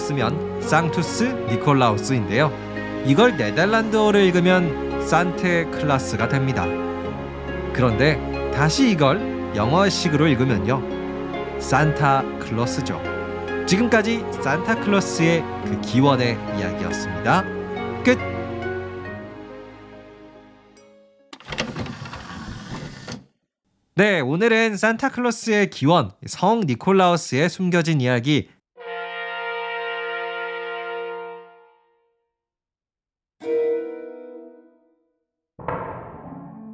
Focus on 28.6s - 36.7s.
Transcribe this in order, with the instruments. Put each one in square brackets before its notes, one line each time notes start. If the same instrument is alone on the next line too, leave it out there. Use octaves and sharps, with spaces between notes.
[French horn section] F3 A#4
[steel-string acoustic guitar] B3 D#4 E4 A#4 B4
[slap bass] E1 C2 G#2 C#3
A2 C#3 F3 G#3
A1 E2 G2
D3 A#3
D3 F3 C4 C#4
A3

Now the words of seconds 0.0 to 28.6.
쓰면 상투스 니콜라우스인데요. 이걸 네덜란드어로 읽으면 산테 클라스가 됩니다. 그런데 다시 이걸 영어식으로 읽으면요. 산타 클로스죠. 지금까지 산타클로스의 그 기원의 이야기였습니다. 끝. 네, 오늘은 산타클로스의 기원, 성 니콜라우스의 숨겨진 이야기